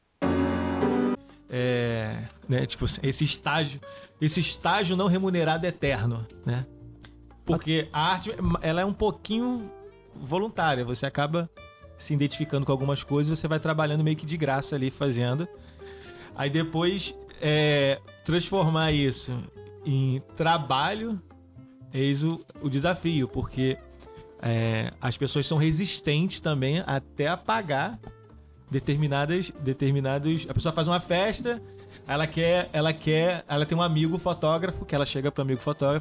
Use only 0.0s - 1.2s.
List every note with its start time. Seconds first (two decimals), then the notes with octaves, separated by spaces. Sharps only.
0.22 F2 D3 F#3 A#3 C#4
0.81 D3 G3 B3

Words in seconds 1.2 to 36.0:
é, né, tipo, esse estágio. Esse estágio não remunerado eterno, né? Porque a arte, ela é um pouquinho voluntária. Você acaba se identificando com algumas coisas, você vai trabalhando meio que de graça ali fazendo. Aí depois é, transformar isso em trabalho, eis o, o desafio, porque é, as pessoas são resistentes também até a pagar determinadas, determinados. A pessoa faz uma festa, ela quer, ela quer, ela tem um amigo fotógrafo que ela chega pro amigo fotógrafo